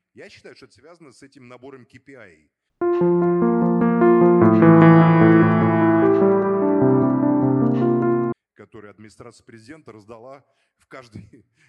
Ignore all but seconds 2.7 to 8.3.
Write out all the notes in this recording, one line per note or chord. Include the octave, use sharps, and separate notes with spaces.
F4
F3
F4
A#3
F3
A#3
F4
F3
A2
E3
E3
E4
A2
A2
A2
E4
G4
G3
G4
D4
C3
C3
D4
C3
A#3
F4
F4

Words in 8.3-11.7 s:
который администрация президента раздала в каждый,